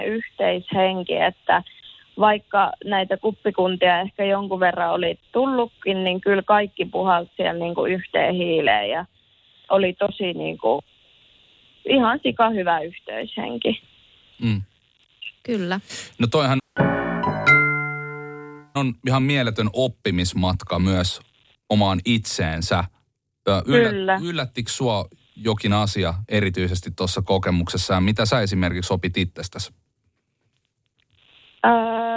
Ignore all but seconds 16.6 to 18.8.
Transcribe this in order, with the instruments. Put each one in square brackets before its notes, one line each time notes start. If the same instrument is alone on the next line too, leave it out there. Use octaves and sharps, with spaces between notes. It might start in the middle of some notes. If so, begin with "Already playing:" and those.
[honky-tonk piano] A#1 C#4 F#6
G#1 B5
[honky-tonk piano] D3 [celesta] F6 C7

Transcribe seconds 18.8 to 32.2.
on ihan mieletön oppimismatka myös omaan itseensä. Yllä, Kyllä. Yllättikö sua jokin asia erityisesti tuossa kokemuksessa ja mitä sä esimerkiksi opit itsestäsi? Öö,